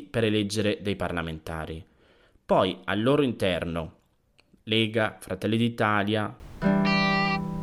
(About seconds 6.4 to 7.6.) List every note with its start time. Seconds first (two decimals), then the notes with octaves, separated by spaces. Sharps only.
6.62 E3 G3 D4
6.87 G4